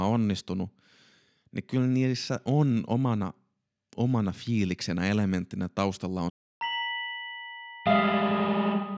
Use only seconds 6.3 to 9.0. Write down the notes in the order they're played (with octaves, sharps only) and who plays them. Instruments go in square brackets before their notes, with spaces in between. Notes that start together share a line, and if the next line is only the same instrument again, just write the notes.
[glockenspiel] A#5 B6 F#7
[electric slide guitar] G3 G#3 [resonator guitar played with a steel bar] E5 F5 [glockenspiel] D#6